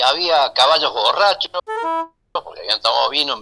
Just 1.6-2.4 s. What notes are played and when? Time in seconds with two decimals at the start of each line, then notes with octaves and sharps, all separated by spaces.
1.68 A4
1.76 A#4
1.83 E4